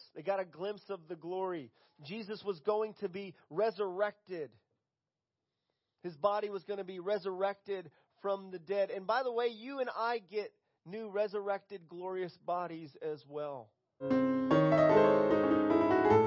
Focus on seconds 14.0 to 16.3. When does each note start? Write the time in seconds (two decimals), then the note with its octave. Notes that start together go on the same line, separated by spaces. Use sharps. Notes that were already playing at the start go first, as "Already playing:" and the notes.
Already playing: C#3 C5
14.11 C4
14.51 D#3 C#5
14.72 E5
14.78 D#5
14.89 G#3 A4
14.97 C5
15.04 C#5
15.30 G#3 D#4
15.43 C#4
15.51 D#4
15.70 G#3 E4
15.81 E4
15.90 F#4
16.05 G#4
16.10 A2 A4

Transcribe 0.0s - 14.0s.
They got a glimpse of the glory. Jesus was going to be resurrected. His body was going to be resurrected from the dead. And by the way, you and I get new resurrected glorious bodies as well.